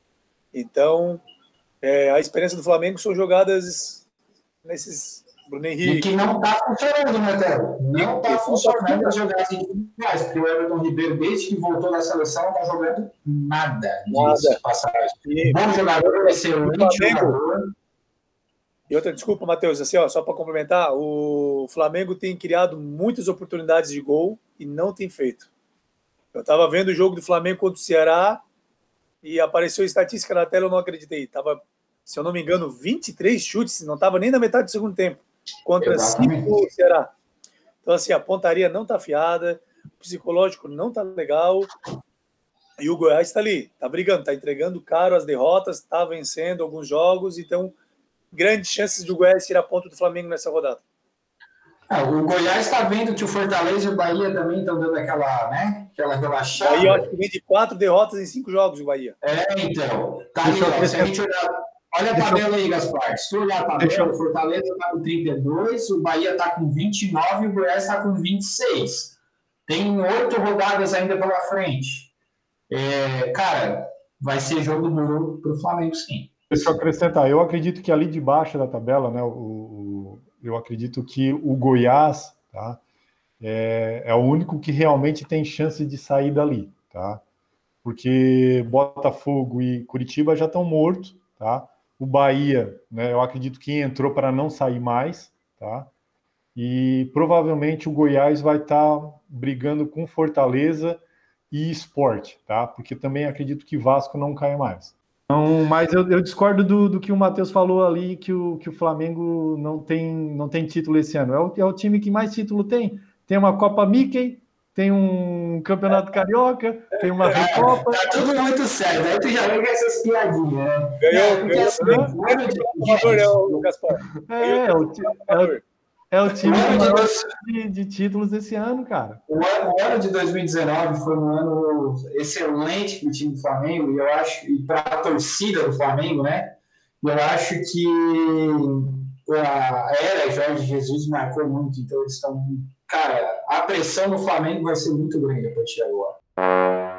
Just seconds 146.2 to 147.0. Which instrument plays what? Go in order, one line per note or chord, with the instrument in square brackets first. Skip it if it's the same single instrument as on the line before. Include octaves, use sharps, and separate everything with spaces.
[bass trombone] F#2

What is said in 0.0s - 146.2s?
Então é, a experiência do Flamengo são jogadas nesses. Bruno Henrique. E que não está funcionando, né, Telo? Não está funcionando as jogadas individuais, porque o Everton Ribeiro, desde que voltou da seleção, não está jogando nada. Nada. E, Bom jogador, excelente jogador. E outra, desculpa, Matheus, assim, ó, só para complementar, o Flamengo tem criado muitas oportunidades de gol e não tem feito. Eu estava vendo o jogo do Flamengo contra o Ceará e apareceu estatística na tela, eu não acreditei. Tava se eu não me engano, 23 chutes, não estava nem na metade do segundo tempo, contra 5 Ceará. Então, assim, a pontaria não está afiada, o psicológico não está legal, e o Goiás está ali, está brigando, está entregando caro as derrotas, está vencendo alguns jogos, então, grandes chances de o Goiás tirar ponto do Flamengo nessa rodada. É, o Goiás está vendo que o Fortaleza e o Bahia também estão dando aquela, né, aquela relaxada. Bahia, acho que vem de quatro derrotas em cinco jogos, o Bahia. É, então. Tá ali, ó, se a gente olhar Olha a tabela aí, Gaspar. Se tu olhar a tabela, o Fortaleza está com 32, o Bahia está com 29 e o Goiás está com 26. Tem oito rodadas ainda pela frente. É, cara, vai ser jogo duro para o Flamengo, sim. Deixa eu acrescentar, eu acredito que ali de baixo da tabela, né, o, o eu acredito que o Goiás tá, é, é o único que realmente tem chance de sair dali, tá? Porque Botafogo e Curitiba já estão mortos, tá? O Bahia, né, eu acredito que entrou para não sair mais, tá? E provavelmente o Goiás vai estar tá brigando com Fortaleza e Esporte, tá? Porque também acredito que Vasco não caia mais. Então, mas eu, eu discordo do, do, que o Matheus falou ali, que o, que o Flamengo não tem, não tem título esse ano. É o, é o time que mais título tem. Tem uma Copa Mickey, tem um campeonato carioca, tem uma é, Recopa. Tá tudo muito sério, aí tu já vê com essas piadinhas, né? Ganhou, é, é, é, é o time de, de, títulos desse ano, cara. O ano, o ano de 2019 foi um ano excelente para o time do Flamengo, e eu acho, e para a torcida do Flamengo, né? Eu acho que a era Jorge Jesus marcou muito, então eles estão cara, a pressão no Flamengo vai ser muito grande a partir de agora.